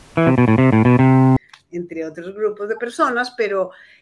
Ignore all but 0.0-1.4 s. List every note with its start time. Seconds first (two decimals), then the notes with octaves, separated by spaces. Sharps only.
0.17 E3
0.27 C3
0.38 B2
0.48 A2
0.58 C3
0.72 A2
0.85 B2
0.99 C3